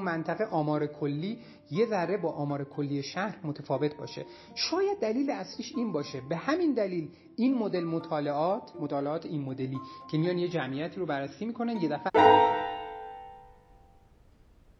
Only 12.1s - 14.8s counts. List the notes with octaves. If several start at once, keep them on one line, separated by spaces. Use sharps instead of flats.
A4 B4 F5 G5 A#5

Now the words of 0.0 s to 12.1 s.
منطقه آمار کلی یه ذره با آمار کلی شهر متفاوت باشه. شاید دلیل اصلیش این باشه. به همین دلیل این مدل مطالعات مطالعات این مدلی که میان یه جمعیتی رو بررسی می‌کنن یه دفعه